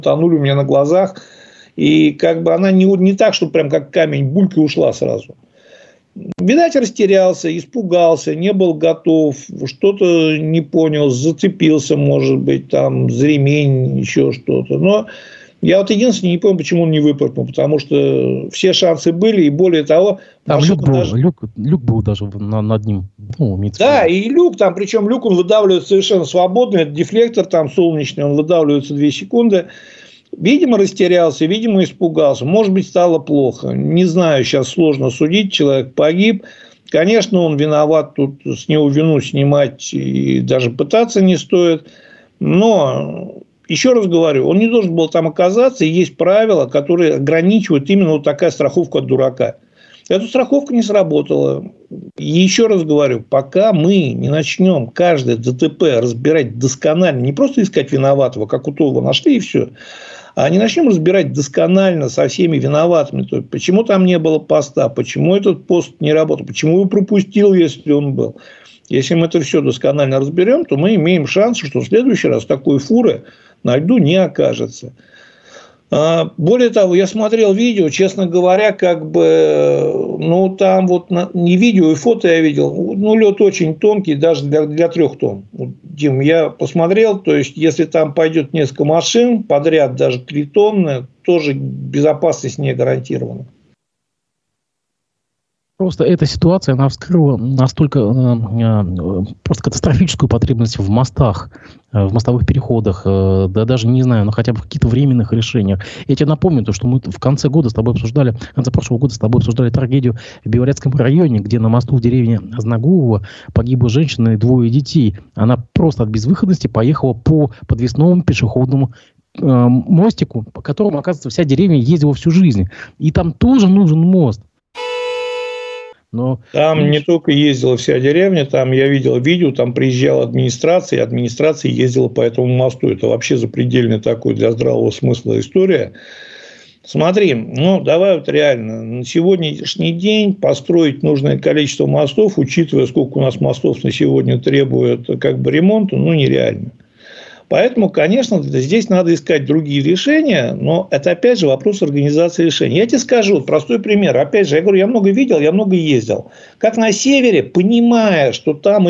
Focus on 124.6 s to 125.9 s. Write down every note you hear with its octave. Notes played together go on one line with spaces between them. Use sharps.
A4 B4